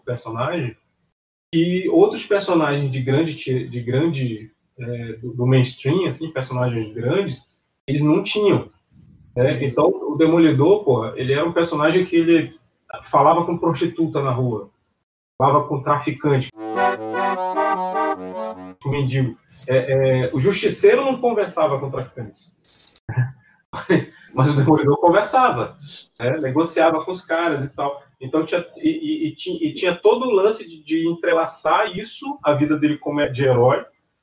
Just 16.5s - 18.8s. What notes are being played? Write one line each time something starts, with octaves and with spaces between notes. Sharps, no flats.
A2
G3 B3 F#4 B4
A2
G3 B3 F#4 B4
F#3
A3 D#4 G4
F#3
A3 D#4 G4
F#2
F#3 A3
F#2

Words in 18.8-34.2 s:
com mendigo É, é, o justiceiro não conversava com traficantes mas, mas o demolidor conversava né? negociava com os caras e tal então tinha e, e- tinha, e tinha todo o lance de, de entrelaçar isso a vida dele como é de herói